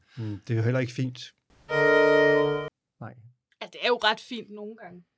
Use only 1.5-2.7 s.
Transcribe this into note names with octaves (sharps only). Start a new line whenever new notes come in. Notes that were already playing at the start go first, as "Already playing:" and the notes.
D3 A#4 D#5